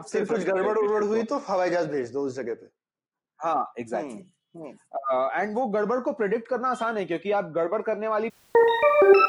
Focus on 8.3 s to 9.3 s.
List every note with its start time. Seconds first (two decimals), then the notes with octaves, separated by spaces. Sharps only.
8.55 A#4
8.68 A#5
8.82 D5
9.02 G4
9.14 E6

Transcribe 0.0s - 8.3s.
कुछ गड़बड़ उड़बड़ हुई तो हवाई जहाज़ भेज दो उस जगह पे। हाँ एग्जैक्टली एंड वो गड़बड़ को प्रिडिक्ट करना आसान है क्योंकि आप गड़बड़ करने वाली